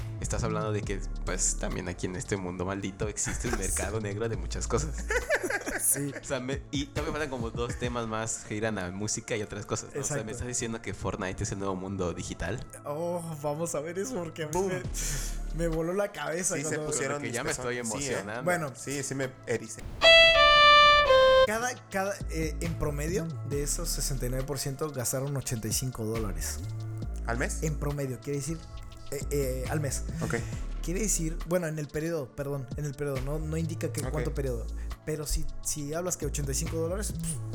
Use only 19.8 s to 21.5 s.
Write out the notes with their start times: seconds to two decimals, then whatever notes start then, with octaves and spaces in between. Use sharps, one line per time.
20.02 E5
20.36 D5
21.07 C5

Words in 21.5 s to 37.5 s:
cada, cada, eh, en promedio de esos 69% gastaron 85 dólares. ¿Al mes? En promedio, quiere decir eh, eh, al mes. Ok. Quiere decir, bueno, en el periodo, perdón, en el periodo, no, no indica que cuánto periodo. Pero si, si hablas que 85 dólares,